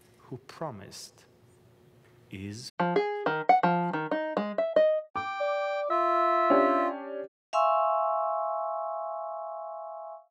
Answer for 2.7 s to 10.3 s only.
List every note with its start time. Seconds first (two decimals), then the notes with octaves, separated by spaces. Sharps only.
2.80 F3
2.96 G#4
3.26 D#3
3.49 F#5
3.63 F3
3.93 D#3
4.11 D#4
4.37 G#3
4.58 E5
4.76 D#5
5.16 G5 D6
5.41 D5
5.90 F4 E5
6.50 C#4 D4 G4
7.53 E5 F5 G#5 C6 C#6 E6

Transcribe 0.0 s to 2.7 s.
who promised is